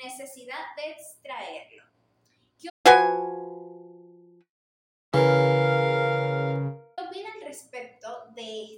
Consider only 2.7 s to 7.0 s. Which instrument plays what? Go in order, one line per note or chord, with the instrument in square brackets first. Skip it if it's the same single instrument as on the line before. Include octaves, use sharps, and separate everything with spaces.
[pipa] F3 F#4 B4 G#5
[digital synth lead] C#3 [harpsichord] E3 [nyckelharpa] A#4 F5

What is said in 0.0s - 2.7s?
necesidad de extraerlo. ¿Qué